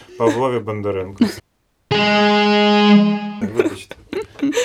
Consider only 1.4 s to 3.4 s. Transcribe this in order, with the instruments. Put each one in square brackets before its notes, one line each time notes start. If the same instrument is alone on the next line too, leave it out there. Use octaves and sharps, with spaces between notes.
[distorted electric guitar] G#3 G#4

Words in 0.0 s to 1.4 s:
Павлові Бондаренко.